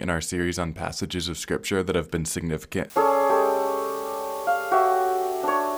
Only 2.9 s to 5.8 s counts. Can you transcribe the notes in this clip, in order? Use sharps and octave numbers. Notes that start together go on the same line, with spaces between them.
C#4 G#4 A4 D5
G#3 G4 A4
F5
F#4 G4 E5
D4 C#5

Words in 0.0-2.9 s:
in our series on passages of Scripture that have been significant